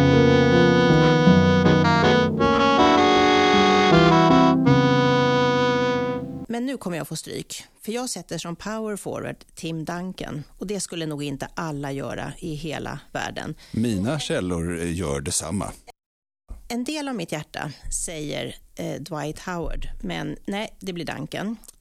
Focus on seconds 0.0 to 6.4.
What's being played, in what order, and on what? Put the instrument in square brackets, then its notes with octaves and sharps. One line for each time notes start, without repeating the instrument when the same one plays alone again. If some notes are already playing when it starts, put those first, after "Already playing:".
Already playing: [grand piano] F2 C#3 [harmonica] B3
[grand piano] A#3
F3
D#3
F#2
[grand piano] D#3 [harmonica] F#3 G#3 B3
[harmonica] A#3
[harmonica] F#3 G#3 B3 [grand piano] A3
[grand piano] A#3 [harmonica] C#4
[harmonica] C#4
[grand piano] D4 [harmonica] E4 F#4
[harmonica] F#4 G#4
[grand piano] D4
G3
[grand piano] E3 [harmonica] F4 G4
[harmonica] E4 F#4
[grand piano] C4 [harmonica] E4 F#4
[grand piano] C#3 [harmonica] B3